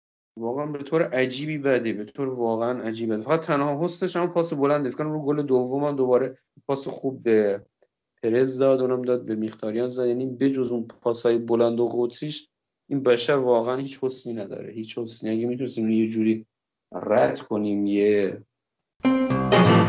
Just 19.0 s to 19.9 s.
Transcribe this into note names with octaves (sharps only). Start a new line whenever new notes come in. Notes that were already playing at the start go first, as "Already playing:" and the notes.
C4
C2
F3 F#3 G#3 A3 G#4 D#5
A2 C3 E3 F3 A3